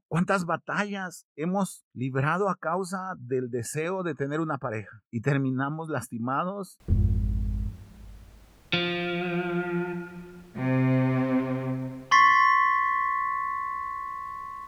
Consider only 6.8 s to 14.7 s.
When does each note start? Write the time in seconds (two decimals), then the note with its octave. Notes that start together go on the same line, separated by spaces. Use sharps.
6.88 G#1 F2
8.73 F3
10.57 C3
12.11 C6 C#6 A6 B6 C7